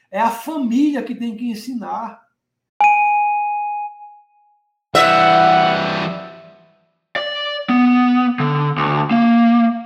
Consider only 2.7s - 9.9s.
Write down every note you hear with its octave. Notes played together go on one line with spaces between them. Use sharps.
G#5 D#7
E3 G3 E5 F#5
D5
B3
D3
D2
A#3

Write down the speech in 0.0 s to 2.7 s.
É a família que tem que ensinar.